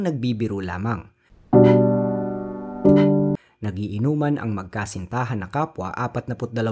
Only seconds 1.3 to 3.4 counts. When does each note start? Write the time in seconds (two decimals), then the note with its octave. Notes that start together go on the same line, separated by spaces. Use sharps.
1.53 B2 G3 D4
2.84 D3 G3 D4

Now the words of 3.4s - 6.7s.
Nagiinuman ang magkasintahan na kapwa 42